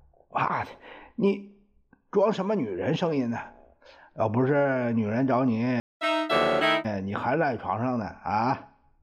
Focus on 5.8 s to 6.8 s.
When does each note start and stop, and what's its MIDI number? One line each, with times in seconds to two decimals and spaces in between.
6.02 6.23 63
6.02 6.23 76
6.30 6.61 39
6.30 6.61 50
6.30 6.61 53
6.30 6.61 54
6.30 6.61 73
6.30 6.61 76
6.61 6.76 51
6.61 6.76 57
6.61 6.76 63
6.61 6.76 64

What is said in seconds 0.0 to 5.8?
哇！你装什么女人声音呢？要不是女人找你，